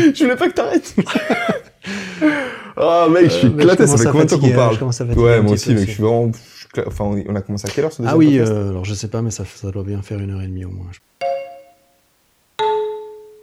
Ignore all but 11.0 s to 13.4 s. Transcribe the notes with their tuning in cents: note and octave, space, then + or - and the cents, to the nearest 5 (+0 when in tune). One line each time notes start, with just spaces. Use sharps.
C#5 -25 F5 +0
G#4 +45 A5 +0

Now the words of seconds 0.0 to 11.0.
Je voulais pas que t'arrêtes. Ah, mec, je suis Euh, éclaté. je Ça fait combien de temps qu'on parle Ouais, moi aussi, mec. Je suis vraiment. Enfin, on a commencé à quelle heure ce Ah deuxième oui, podcast euh, alors je sais pas, mais ça, ça doit bien faire une heure et demie au moins, je